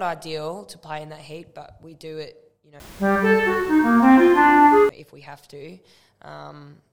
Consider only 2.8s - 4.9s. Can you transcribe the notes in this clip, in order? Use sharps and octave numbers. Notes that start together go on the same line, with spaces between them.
G3
A4
F#4
D#4
A#3
C4
F4
D4
G#4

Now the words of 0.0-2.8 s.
ideal to play in that heat, but we do it, you know,